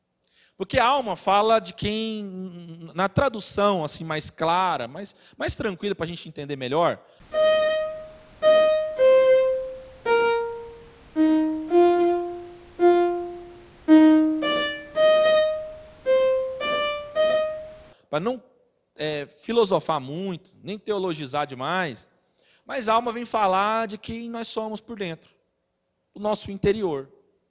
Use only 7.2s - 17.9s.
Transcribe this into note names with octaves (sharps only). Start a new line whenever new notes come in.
D#5
D#5
C5
A#4
D#4
F4
F4
D#4
D5
D#5
C5
D5
D#5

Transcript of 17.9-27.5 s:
para não é, filosofar muito, nem teologizar demais, mas a alma vem falar de quem nós somos por dentro, do nosso interior,